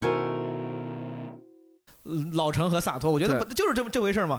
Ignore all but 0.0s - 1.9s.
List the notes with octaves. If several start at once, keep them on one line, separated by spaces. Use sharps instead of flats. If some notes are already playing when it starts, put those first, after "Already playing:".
B2 D#3 A3 E4 F#4 A#4 C5 G#5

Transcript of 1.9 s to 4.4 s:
呃老成和洒脱，我觉得不就是这么这回事儿嘛。